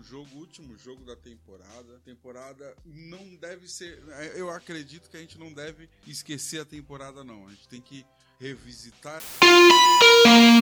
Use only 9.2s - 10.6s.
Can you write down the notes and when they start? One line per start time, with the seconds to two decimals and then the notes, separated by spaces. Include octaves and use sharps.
9.43 F4
9.71 B5
10.02 A#4
10.25 A#3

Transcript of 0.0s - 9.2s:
jogo, último jogo da temporada. Temporada não deve ser. Eu acredito que a gente não deve esquecer a temporada, não. A gente tem que revisitar